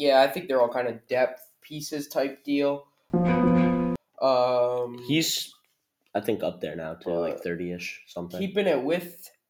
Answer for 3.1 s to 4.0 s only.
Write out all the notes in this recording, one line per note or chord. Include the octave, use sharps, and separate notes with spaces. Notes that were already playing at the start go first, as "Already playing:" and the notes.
F3
B3
F3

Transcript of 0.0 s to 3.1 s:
Yeah, I think they're all kind of depth pieces type deal.